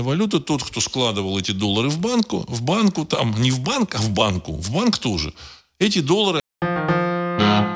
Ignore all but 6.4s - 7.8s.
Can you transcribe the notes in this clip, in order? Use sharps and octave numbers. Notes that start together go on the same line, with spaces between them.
F3
D#3
F3
G#2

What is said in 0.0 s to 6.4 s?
валюта. Тот, кто складывал эти доллары в банку, в банку там, не в банк, а в банку, в банк тоже. Эти доллары,